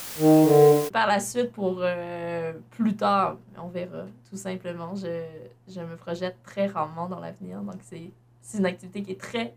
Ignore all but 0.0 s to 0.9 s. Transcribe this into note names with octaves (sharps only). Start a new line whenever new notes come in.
D#3
D3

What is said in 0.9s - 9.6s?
par la suite, pour plus tard, on verra, tout simplement. Je, je me projette très rarement dans l'avenir, donc c'est, c'est une activité qui est très